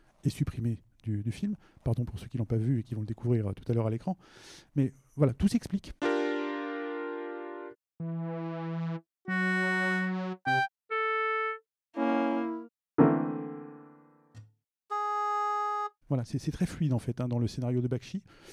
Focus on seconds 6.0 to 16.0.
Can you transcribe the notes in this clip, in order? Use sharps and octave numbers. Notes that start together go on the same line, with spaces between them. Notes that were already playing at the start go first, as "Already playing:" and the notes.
D4 F4 G4 A#4
E3
F#3 F#4
C3 G5
A4
A#3 C#4 E4
D3 E3 A3 A#3 C4 A#4
G#4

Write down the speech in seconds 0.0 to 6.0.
est supprimée du, film. Pardon pour ceux qui l'ont pas vu et qui vont le découvrir euh, tout à l'heure à l'écran. Mais voilà, tout s'explique.